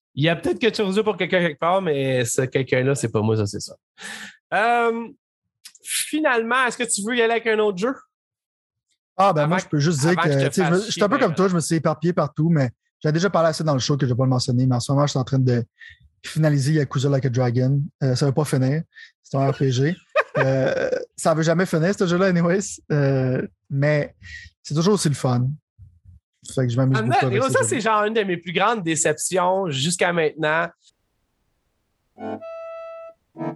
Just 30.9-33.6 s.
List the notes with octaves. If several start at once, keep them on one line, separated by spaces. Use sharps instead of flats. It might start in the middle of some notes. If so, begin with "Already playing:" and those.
G#2 A3 C4 F4 F#5
E5
D3 E3 A#3 B3 D#4 E4